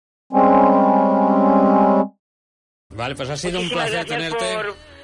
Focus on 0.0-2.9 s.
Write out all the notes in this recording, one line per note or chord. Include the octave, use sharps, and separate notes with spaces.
G3 G#3 C4 C#4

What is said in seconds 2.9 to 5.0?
Vale, pues ha sido un Muchísimas placer gracias tenerte por-